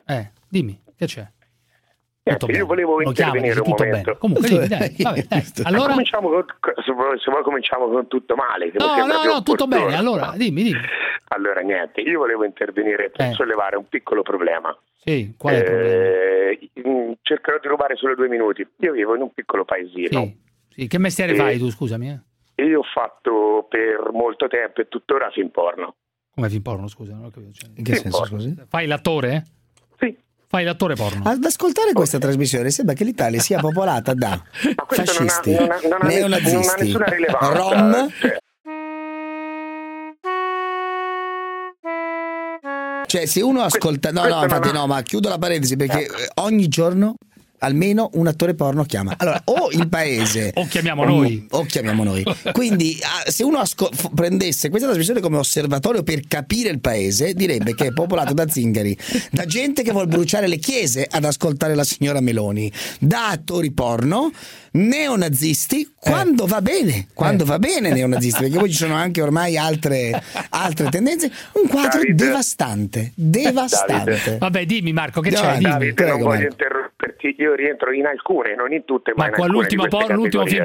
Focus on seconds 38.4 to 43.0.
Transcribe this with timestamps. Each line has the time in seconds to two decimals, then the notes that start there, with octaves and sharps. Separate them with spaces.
38.65 D#4
40.24 F#4
41.83 E4
42.63 C#4